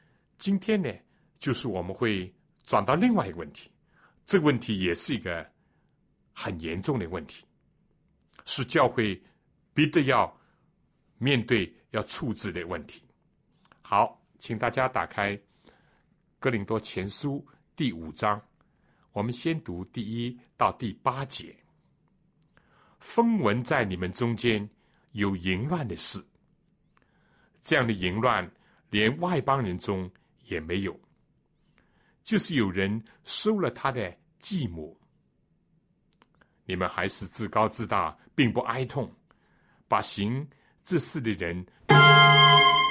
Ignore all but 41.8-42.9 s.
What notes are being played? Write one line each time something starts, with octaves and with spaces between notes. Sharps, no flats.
D3 G#4 F5 C6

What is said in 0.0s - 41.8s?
今天呢，就是我们会转到另外一个问题，这个问题也是一个很严重的问题，是教会必得要面对、要处置的问题。好，请大家打开《哥林多前书》第五章，我们先读第一到第八节。风闻在你们中间有淫乱的事，这样的淫乱，连外邦人中。也没有，就是有人收了他的继母，你们还是自高自大，并不哀痛，把行这事的人